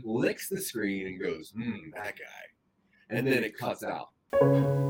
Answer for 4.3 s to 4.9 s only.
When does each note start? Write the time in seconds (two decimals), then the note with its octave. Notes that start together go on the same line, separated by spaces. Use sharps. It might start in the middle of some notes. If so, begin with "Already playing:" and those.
4.33 C#5
4.41 C#3 B4
4.62 C#3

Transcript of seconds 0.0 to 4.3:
licks the screen and goes, "Hmm, that guy," and then it cuts out.